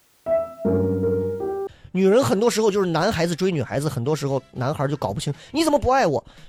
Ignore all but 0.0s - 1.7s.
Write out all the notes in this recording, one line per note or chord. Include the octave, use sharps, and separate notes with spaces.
E5
G2 F#3 C#4 A#4
A#4
G4